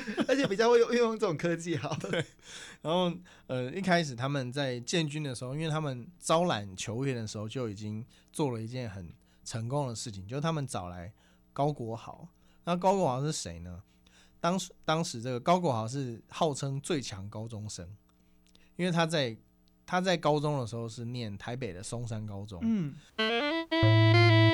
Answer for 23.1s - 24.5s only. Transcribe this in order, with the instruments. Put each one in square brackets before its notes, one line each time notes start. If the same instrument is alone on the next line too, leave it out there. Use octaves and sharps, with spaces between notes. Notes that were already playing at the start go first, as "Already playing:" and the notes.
[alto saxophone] A3
A#3
D4
E4
E4
[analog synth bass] A2
[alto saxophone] F4
E4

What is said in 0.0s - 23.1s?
而且比较会运用这种科技好。对，然后呃一开始他们在建军的时候，因为他们招揽球员的时候就已经做了一件很成功的事情，就是他们找来高国豪。那高国豪是谁呢？当时，当时这个高国豪是号称最强高中生，因为他在他在高中的时候是念台北的松山高中，嗯，